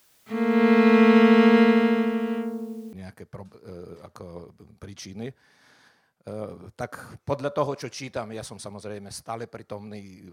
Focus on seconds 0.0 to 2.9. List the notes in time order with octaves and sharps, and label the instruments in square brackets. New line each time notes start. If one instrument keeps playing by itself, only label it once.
[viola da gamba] A3 A#3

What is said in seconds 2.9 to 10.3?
nejaké pro, e, ako príčiny. E, tak podľa toho, čo čítam, ja som samozrejme stále pritomný